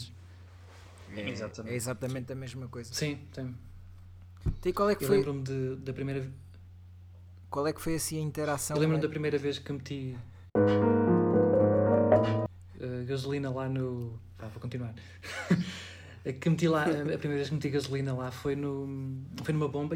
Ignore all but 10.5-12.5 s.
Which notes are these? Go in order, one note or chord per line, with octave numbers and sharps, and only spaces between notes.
G#2 B4
A#3
F3
G#2 B4
C5
G#2
C#5
A#3
D5
A2 D#5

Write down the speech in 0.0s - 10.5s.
Sim, é, exatamente. é, exatamente a mesma coisa. Sim, tem. E qual é que Eu foi... lembro-me da primeira Qual é que foi assim a interação? Eu lembro-me da primeira vez que meti